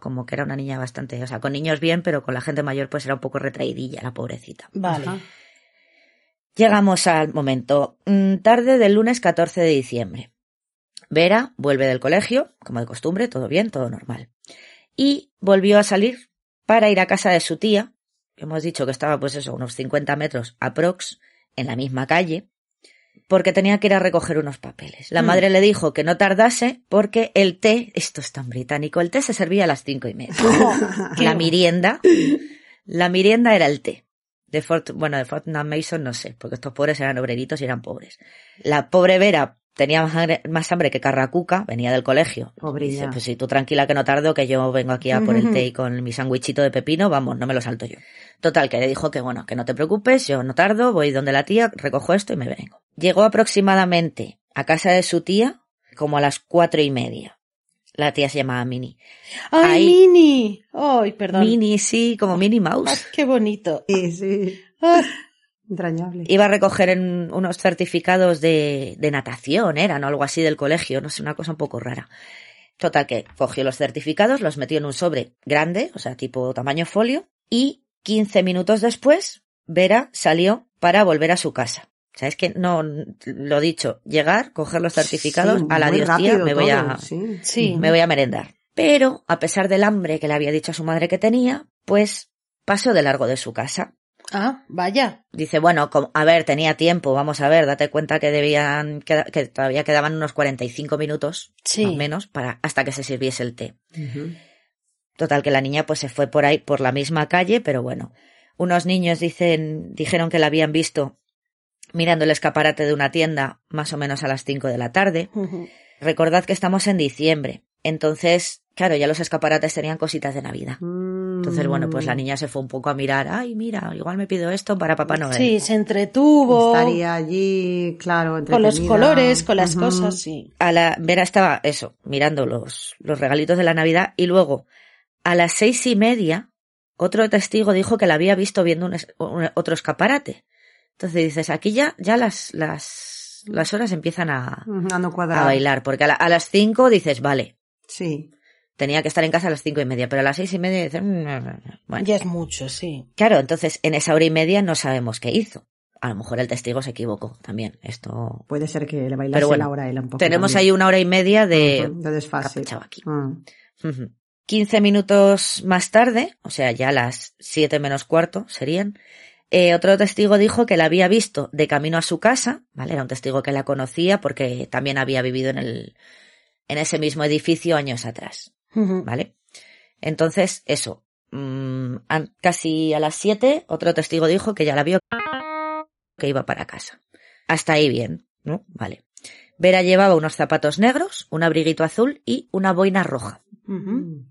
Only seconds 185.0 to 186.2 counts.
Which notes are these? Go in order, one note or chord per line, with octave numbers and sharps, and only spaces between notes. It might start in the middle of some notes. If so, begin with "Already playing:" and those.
A#3
G#4
D#4
C4
D#4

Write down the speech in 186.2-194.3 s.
que iba para casa. Hasta ahí bien, ¿no? Vale. Vera llevaba unos zapatos negros, un abriguito azul y una boina roja.